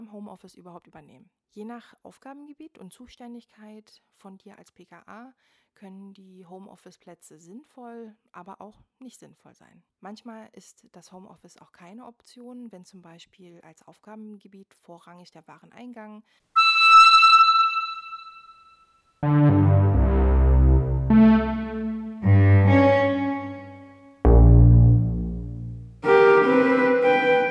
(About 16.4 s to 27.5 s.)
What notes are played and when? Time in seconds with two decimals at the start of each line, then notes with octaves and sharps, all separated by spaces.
16.56 E6
19.23 D3
19.49 G2
19.94 C2
21.10 A3
22.26 G2
22.69 C#4
24.25 A#1
26.04 G4 A#4
26.45 C4 B4
27.03 B4 G5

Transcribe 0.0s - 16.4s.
im Homeoffice überhaupt übernehmen? Je nach Aufgabengebiet und Zuständigkeit von dir als PKA können die Homeoffice-Plätze sinnvoll, aber auch nicht sinnvoll sein. Manchmal ist das Homeoffice auch keine Option, wenn zum Beispiel als Aufgabengebiet vorrangig der Wareneingang,